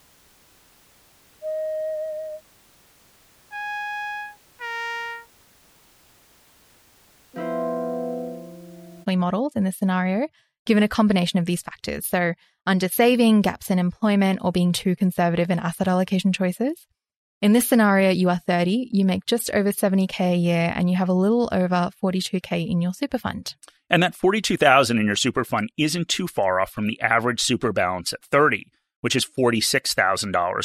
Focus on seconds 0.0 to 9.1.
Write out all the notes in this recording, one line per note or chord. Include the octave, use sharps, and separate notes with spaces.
D#5
G#5
A#4
F3 B3 E4 C5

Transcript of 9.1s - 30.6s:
we modeled in this scenario, given a combination of these factors. So, under saving, gaps in employment, or being too conservative in asset allocation choices. In this scenario, you are 30, you make just over 70K a year, and you have a little over 42K in your super fund. And that 42,000 in your super fund isn't too far off from the average super balance at 30, which is $46,000.